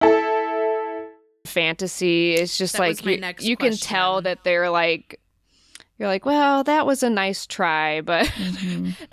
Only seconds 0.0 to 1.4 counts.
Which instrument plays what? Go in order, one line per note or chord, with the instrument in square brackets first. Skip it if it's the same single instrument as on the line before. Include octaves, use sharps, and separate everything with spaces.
[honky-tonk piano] E4 A4